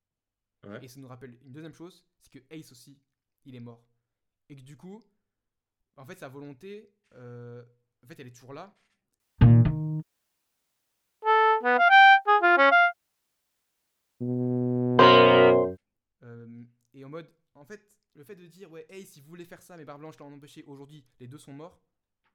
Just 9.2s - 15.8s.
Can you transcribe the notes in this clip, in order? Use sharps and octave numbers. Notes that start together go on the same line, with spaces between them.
A#2 D#3
D#3
A4
B3
F5
G5
G#4
F4
C#4
F5
B2
F#2 A#3 B3 A#4 C5